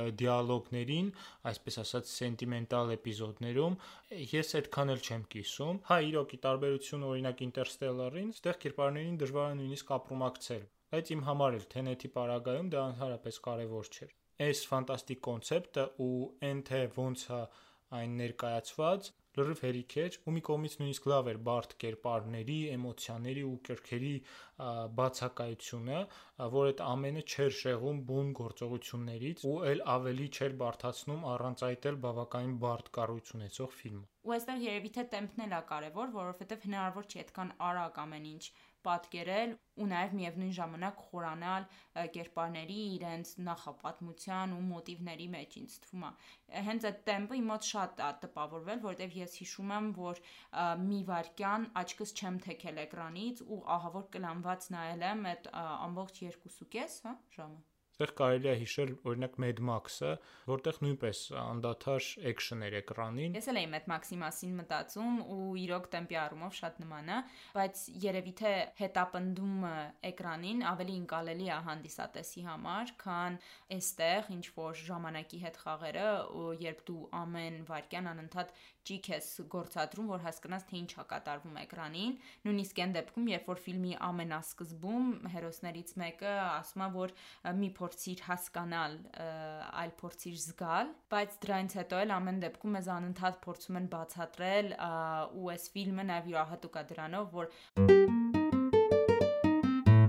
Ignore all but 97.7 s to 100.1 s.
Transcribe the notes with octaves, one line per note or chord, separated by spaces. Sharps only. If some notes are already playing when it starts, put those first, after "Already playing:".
G2
G4
A#3
D#4
C4
A4
D5
A#4
D5
D#4
C4
A2